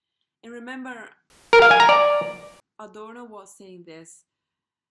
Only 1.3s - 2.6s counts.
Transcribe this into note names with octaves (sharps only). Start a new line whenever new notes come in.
A#4
F5
G#5
A#5
D5